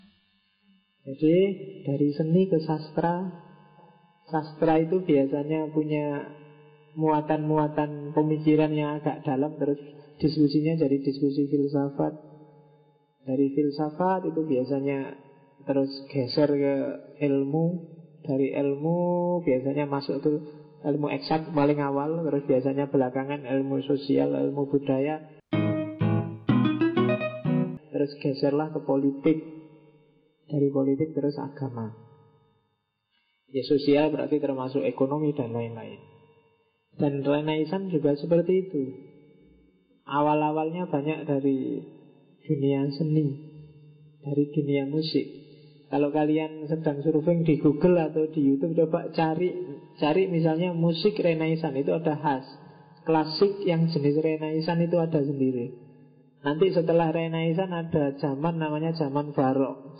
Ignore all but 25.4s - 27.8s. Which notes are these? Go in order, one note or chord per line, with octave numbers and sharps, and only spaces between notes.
A2 E3 G#3 D#4
A2 E3 G#3
B2 G#3 B3 C#4
D#4
E4
B2 G#3 B3 F#4
D#5
D#5
D#3 F#3 B3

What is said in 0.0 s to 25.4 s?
Jadi dari seni ke sastra, sastra itu biasanya punya muatan-muatan pemikiran yang agak dalam terus diskusinya jadi diskusi filsafat. Dari filsafat itu biasanya terus geser ke ilmu, dari ilmu biasanya masuk ke ilmu eksak paling awal, terus biasanya belakangan ilmu sosial, ilmu budaya,